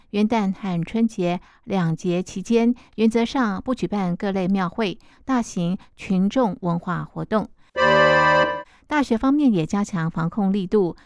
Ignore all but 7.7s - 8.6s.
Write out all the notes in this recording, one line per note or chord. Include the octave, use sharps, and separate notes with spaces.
D#2 C5 D5 B5